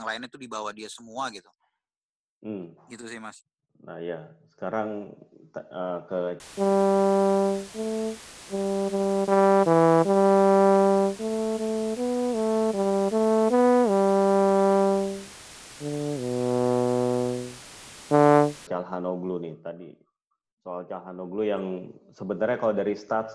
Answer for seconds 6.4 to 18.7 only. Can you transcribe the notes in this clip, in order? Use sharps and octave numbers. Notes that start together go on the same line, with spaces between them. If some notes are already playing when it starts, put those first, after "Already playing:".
G3
A3
G3
G3
G3
E3
G3
A3
A3
B3
A3
G3
A3
B3
G3
D3
B2
D3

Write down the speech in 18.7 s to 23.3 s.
Calhanoglu nih. Tadi soal Calhanoglu yang sebenarnya kalau dari stats